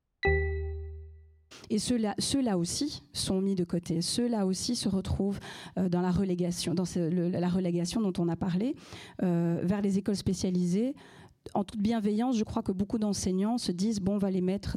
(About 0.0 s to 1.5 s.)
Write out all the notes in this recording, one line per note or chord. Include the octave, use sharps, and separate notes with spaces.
D#2 G4 B6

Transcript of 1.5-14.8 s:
Et ceux-là ceux-là aussi sont mis de côté. Ceux-là aussi se retrouvent dans la relégation dans la relégation dont on a parlé vers les écoles spécialisées en toute bienveillance, je crois que beaucoup d'enseignants se disent bon, on va les mettre